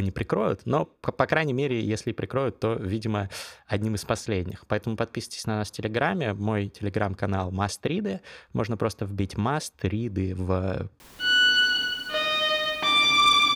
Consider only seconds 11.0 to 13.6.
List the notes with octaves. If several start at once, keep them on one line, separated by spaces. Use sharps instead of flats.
F#6
D#5
D6